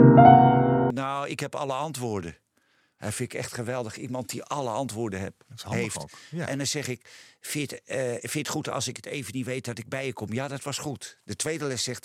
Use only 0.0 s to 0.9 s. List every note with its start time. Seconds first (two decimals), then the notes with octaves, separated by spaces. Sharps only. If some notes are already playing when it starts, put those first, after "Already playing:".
Already playing: C#2 C3 D#3 A#3
0.17 F5
0.25 F#5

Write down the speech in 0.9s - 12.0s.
nou, ik heb alle antwoorden. Hij vind ik echt geweldig. Iemand die alle antwoorden heb, is handig heeft. ook, ja. En dan zeg ik, vind je, het, vind je het goed als ik het even niet weet dat ik bij je kom? Ja, dat was goed. De tweede les zegt